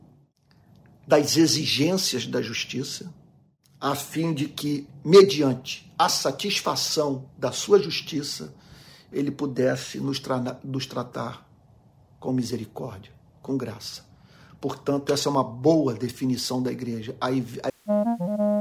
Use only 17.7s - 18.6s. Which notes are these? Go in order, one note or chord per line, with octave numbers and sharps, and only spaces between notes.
G#3
A#3
F3
G#3
G#3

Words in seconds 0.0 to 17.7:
das exigências da justiça, a fim de que, mediante a satisfação da sua justiça, ele pudesse nos, tra nos tratar com misericórdia, com graça. Portanto, essa é uma boa definição da igreja. A